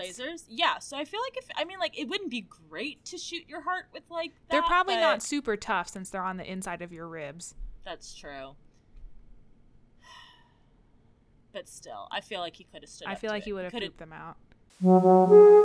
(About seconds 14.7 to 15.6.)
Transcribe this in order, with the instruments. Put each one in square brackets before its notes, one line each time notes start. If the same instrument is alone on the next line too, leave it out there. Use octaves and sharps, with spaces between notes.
[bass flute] F#3
F#3
G#4